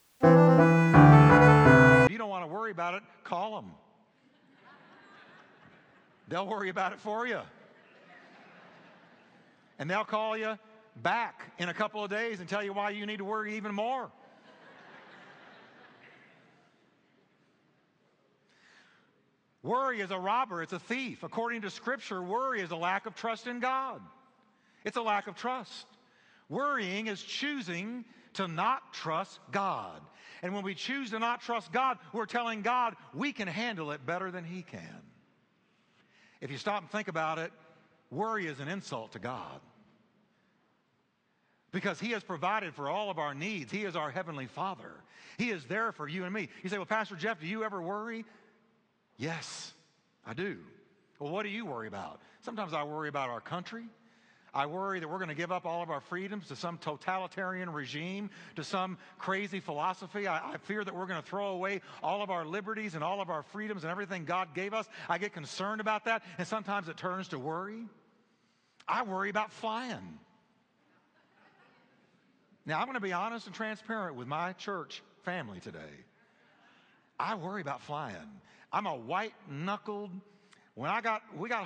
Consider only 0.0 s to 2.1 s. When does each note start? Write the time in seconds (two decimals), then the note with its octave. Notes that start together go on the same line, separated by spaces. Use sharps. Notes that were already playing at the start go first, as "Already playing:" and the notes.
0.23 E3 C4
0.35 D4
0.47 C4
0.58 E3 B4
0.94 D2 G4
1.11 A4
1.29 D2 B4
1.40 B4
1.47 A4
1.65 C3 B4